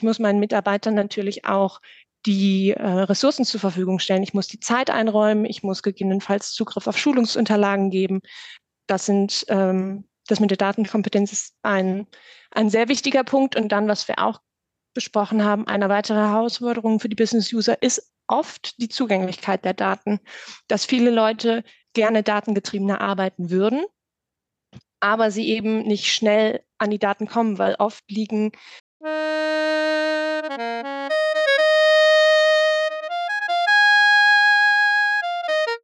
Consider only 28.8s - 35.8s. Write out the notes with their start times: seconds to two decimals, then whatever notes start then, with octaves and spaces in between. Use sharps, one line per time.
29.03 D#4
30.42 D#4
30.49 C#4
30.58 A#3
30.83 C#4
31.10 D#5
31.35 D#5
31.47 C#5
31.58 D#5
32.90 D#5
33.01 D#5
33.10 F5
33.29 G#5
33.41 G#5
33.48 F5
33.67 G#5
35.22 F5
35.43 F5
35.48 D#5
35.67 A#4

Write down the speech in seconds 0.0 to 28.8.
muss meinen Mitarbeitern natürlich auch die äh, Ressourcen zur Verfügung stellen. Ich muss die Zeit einräumen, ich muss gegebenenfalls Zugriff auf Schulungsunterlagen geben, das sind ähm, das mit der Datenkompetenz ist ein, ein sehr wichtiger Punkt. Und dann, was wir auch besprochen haben, eine weitere Herausforderung für die Business-User ist oft die Zugänglichkeit der Daten, dass viele Leute gerne datengetriebener arbeiten würden, aber sie eben nicht schnell an die Daten kommen, weil oft liegen